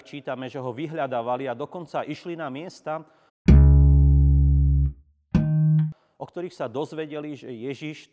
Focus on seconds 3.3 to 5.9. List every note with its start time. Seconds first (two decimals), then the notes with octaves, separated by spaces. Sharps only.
3.48 C#2
5.35 D#3